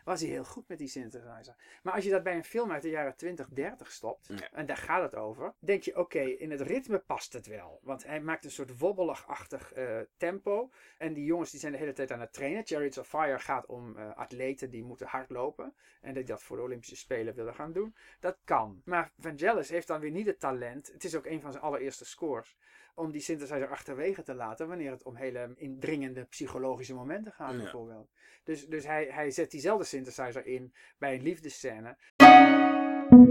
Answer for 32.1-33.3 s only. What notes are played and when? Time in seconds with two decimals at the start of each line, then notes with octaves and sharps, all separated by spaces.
32.20 C#4 D#4 F#5
33.12 B3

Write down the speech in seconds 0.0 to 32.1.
was hij heel goed met die synthesizer. Maar als je dat bij een film uit de jaren 20, 30 stopt, Ja. en daar gaat het over, denk je oké, in het ritme past het wel. Want hij maakt een soort wobbelig-achtig eh, tempo. En die jongens die zijn de hele tijd aan het trainen. Chariots of Fire gaat om eh, atleten die moeten hardlopen. En die dat voor de Olympische Spelen willen gaan doen. Dat kan. Maar Vangelis heeft dan weer niet het talent. Het is ook een van zijn allereerste scores. Om die synthesizer achterwege te laten. Wanneer het om hele indringende psychologische momenten gaat Ja. bijvoorbeeld. Dus, dus hij, hij zet diezelfde synthesizer in bij een liefdesscène.